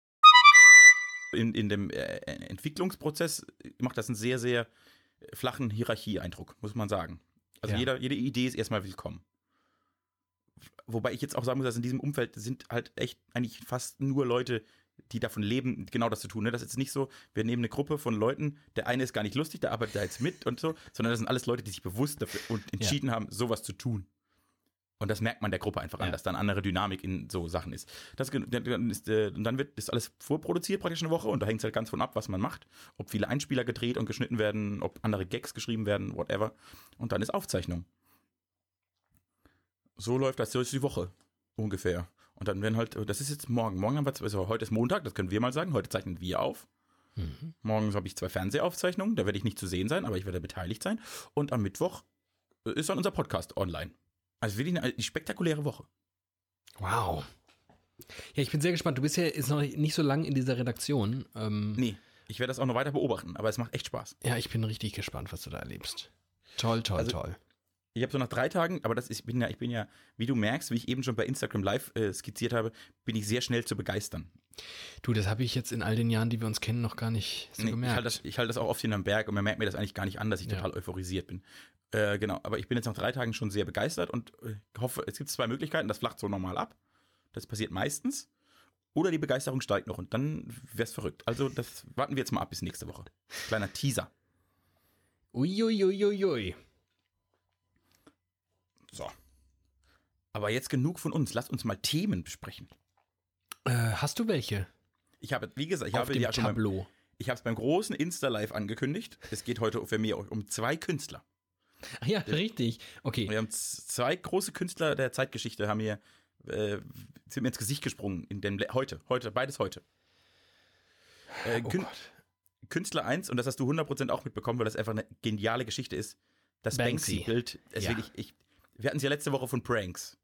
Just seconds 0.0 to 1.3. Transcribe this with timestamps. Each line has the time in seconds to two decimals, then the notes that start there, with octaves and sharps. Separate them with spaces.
0.23 D#6
0.33 B5
0.43 D6
0.53 B6